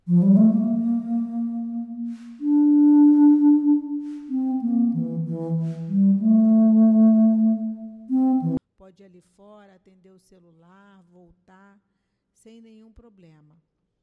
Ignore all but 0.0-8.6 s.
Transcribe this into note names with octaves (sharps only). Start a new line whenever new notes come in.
F3
G3
A3
A#3
D4
C4
A#3
E3
E3
G3
A3
C4
E3